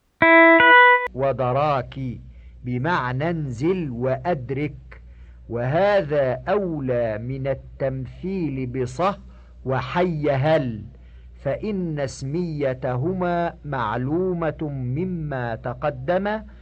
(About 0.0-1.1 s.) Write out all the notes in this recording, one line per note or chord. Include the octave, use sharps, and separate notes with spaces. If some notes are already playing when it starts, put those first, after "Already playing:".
E4
B4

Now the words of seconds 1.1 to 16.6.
ودراك بمعنى انزل وأدرك. وهذا أولى من التمثيل بصه وحي هل فإن اسميتهما معلومة مما تقدم